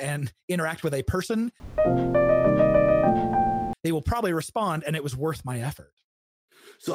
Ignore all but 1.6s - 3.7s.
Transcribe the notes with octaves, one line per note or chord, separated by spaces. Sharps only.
D#5
C3 F3 A#3 F5
D5
D#5
C3 D#3 G3 A#3 D5
D#5
D5
D#5
A#2 F3 A3 G5
G5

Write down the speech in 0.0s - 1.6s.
and interact with a person,